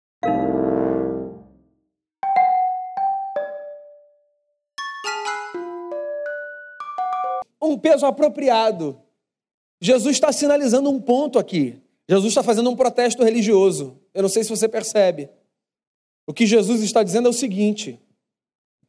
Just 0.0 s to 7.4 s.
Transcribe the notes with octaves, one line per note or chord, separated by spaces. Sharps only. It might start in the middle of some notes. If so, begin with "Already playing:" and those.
C2 F2 A2 D#4 A#4 F5
G5
F#5
G5
D5
C#6 A6
G#4 G#5 A5 F6 B6 D#7
G#5 B5 E6 F#6 C7
F4
D5
F#6
D6
F#5
D6
C5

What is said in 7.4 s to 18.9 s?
um peso apropriado. Jesus está sinalizando um ponto aqui. Jesus está fazendo um protesto religioso. Eu não sei se você percebe. O que Jesus está dizendo é o seguinte: